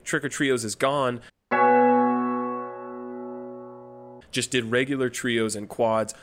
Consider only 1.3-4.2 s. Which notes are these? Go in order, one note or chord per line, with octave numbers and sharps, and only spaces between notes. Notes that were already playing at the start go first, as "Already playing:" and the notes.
B2 C#5 E5 G#5